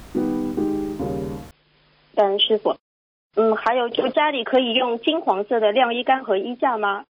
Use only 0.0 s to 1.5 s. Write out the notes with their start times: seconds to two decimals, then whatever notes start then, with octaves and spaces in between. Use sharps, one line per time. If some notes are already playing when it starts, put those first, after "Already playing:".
0.15 D#3 G3 B3 G4
0.57 D#3 G#3 D#4 G4
0.99 D#2 C#3 G3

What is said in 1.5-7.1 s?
感恩师傅。嗯，还有就家里可以用金黄色的晾衣杆和衣架吗？